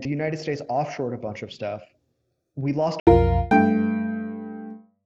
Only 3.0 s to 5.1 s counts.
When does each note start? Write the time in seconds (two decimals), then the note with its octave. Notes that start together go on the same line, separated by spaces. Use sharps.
3.07 B1 F2 F4 A#4
3.51 G2 A3 G5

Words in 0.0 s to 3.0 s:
the United States offshored a bunch of stuff, we lost